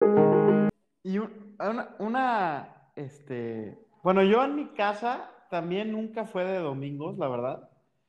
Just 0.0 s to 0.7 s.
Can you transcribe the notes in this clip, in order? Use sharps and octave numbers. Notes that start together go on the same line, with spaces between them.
G#3 G#4
D#3
G#3
G#3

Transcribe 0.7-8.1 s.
y una, una, este, bueno, yo en mi casa también nunca fue de domingos, la verdad.